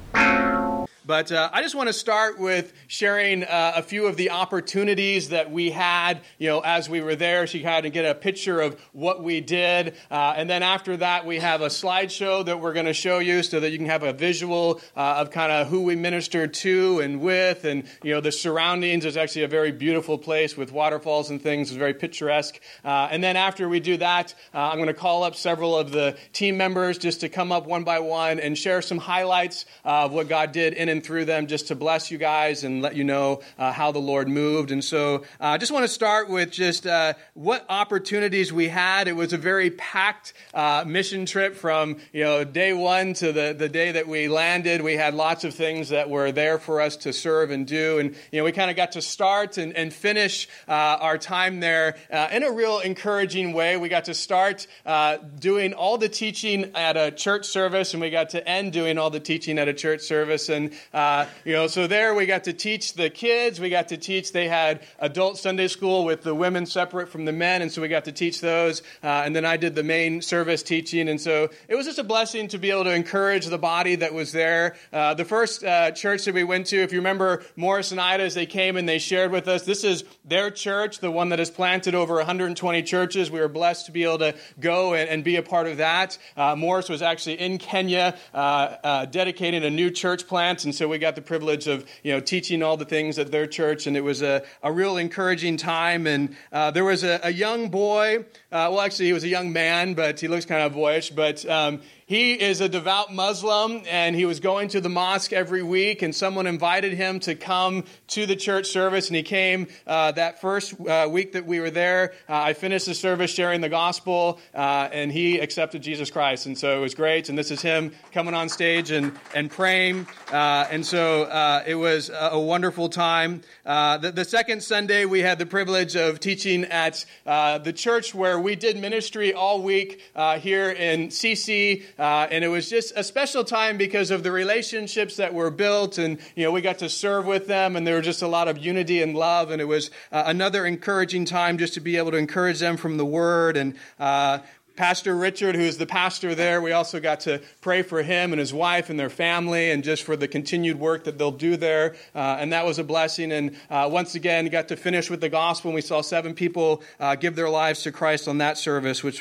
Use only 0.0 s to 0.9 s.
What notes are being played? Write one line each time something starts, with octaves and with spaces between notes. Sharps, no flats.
A3 C4 C#4 F4 F#4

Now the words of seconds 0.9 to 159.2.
But uh, I just want to start with sharing uh, a few of the opportunities that we had, you know, as we were there. You kind of get a picture of what we did. Uh, and then after that, we have a slideshow that we're going to show you so that you can have a visual uh, of kind of who we ministered to and with and, you know, the surroundings. It's actually a very beautiful place with waterfalls and things. It's very picturesque. Uh, and then after we do that, uh, I'm going to call up several of the team members just to come up one by one and share some highlights of what God did in and through them just to bless you guys and let you know uh, how the Lord moved. And so uh, I just want to start with just uh, what opportunities we had. It was a very packed uh, mission trip from you know day one to the, the day that we landed. We had lots of things that were there for us to serve and do. And you know we kind of got to start and, and finish uh, our time there uh, in a real encouraging way. We got to start doing all the teaching at a church service, and we got to end doing all the teaching at a church service. And uh, you know, so there we got to teach the kids. We got to teach. They had adult Sunday school with the women separate from the men, and so we got to teach those. Uh, and then I did the main service teaching, and so it was just a blessing to be able to encourage the body that was there. Uh, the first uh, church that we went to, if you remember, Morris and Ida, as they came and they shared with us, this is their church, the one that has planted over 120 churches. We were blessed to be able to go and, and be a part of that. Uh, Morris was actually in Kenya uh, dedicating a new church plant, and so we got the privilege of you know teaching all the things at their church, and it was a, a real encouraging time. And uh, there was a, a young boy. Uh, well, actually, he was a young man, but he looks kind of boyish. But um, he is a devout Muslim, and he was going to the mosque every week, and someone invited him to come to the church service, and he came uh, that first uh, week that we were there. Uh, I finished the service sharing the gospel, uh, and he accepted Jesus Christ, and so it was great. And this is him coming on stage and, and praying, uh, and so uh, it was a wonderful time. The, the, second Sunday, we had the privilege of teaching at the church where we did ministry all week here in CC. Uh, and it was just a special time because of the relationships that were built. And, you know, we got to serve with them, and there was just a lot of unity and love. And it was uh, another encouraging time just to be able to encourage them from the Word. And uh, Pastor Richard, who's the pastor there, we also got to pray for him and his wife and their family and just for the continued work that they'll do there. Uh, and that was a blessing. And uh, once again, got to finish with the gospel. And we saw seven people uh, give their lives to Christ on that service, which